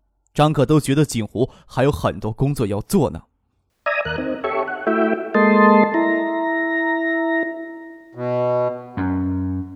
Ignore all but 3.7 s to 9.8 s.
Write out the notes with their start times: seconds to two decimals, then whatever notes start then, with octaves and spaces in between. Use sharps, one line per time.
3.86 D5 E5 G#5 A#5 D#6
4.05 D#2 A#4 F#6
4.18 C4 D#4
4.44 G4 A4 C#5 E5 C#6
4.68 F#5
4.87 A3 E4 F#4 E5 G5
5.34 G#3 A#3 A4 D#5 A5 C6
5.94 E4 A#5
8.15 B2
8.97 F#2